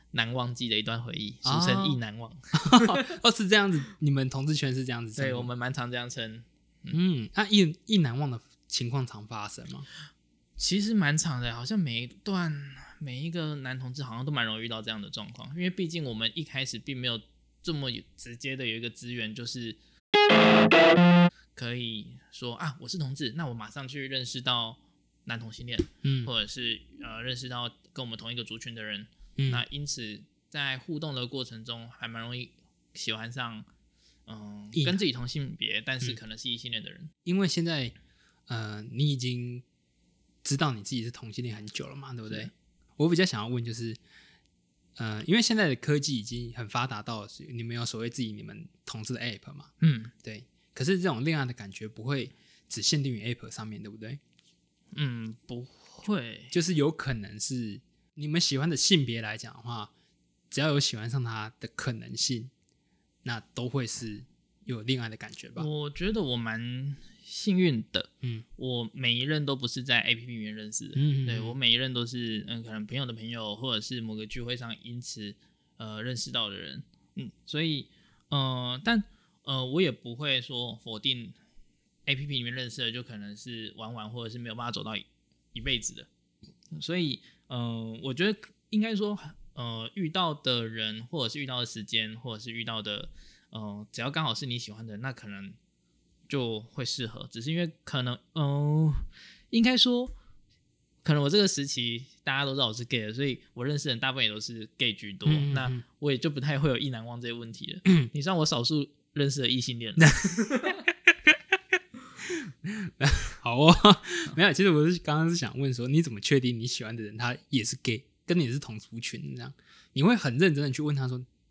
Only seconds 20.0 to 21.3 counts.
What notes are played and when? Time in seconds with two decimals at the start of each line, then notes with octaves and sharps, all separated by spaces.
20.15 G#4
20.30 G#2 E3 A3 G#4 C5
20.72 E4 F4 A#4 B4 E5
20.97 F3